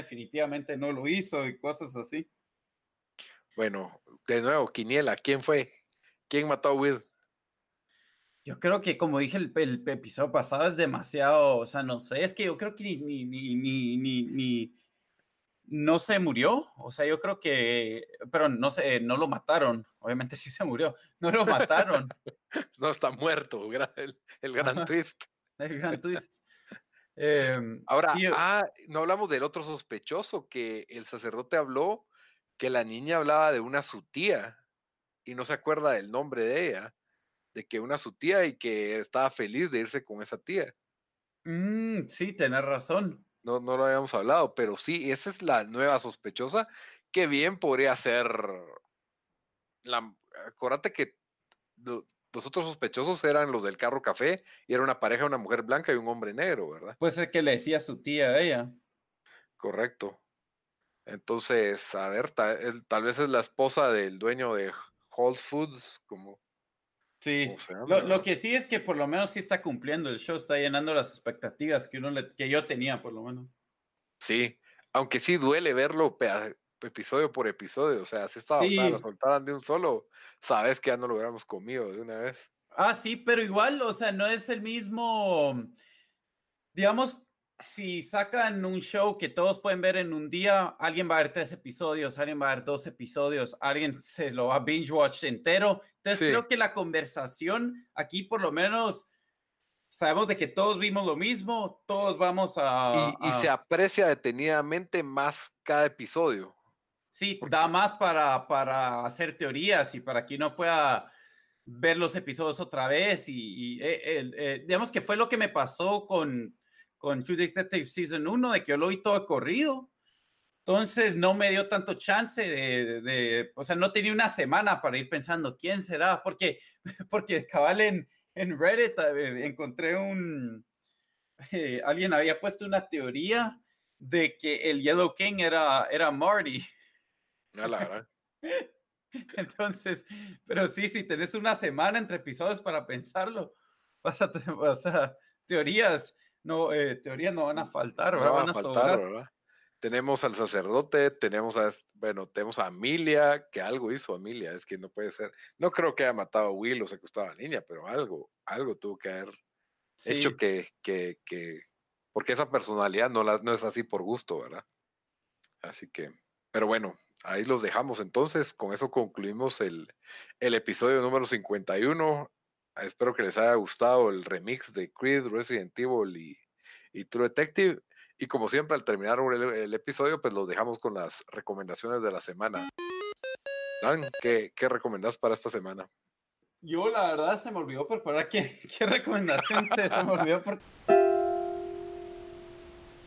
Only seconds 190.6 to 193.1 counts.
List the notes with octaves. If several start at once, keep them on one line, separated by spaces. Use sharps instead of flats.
F4 G4 E5